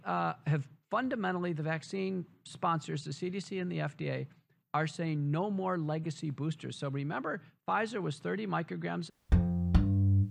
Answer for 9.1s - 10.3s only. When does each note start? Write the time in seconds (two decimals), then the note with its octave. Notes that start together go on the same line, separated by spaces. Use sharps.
9.32 F2
9.74 G2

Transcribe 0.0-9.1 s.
uh, have fundamentally, the vaccine sponsors, the CDC and the FDA, are saying no more legacy boosters. So remember, Pfizer was 30 micrograms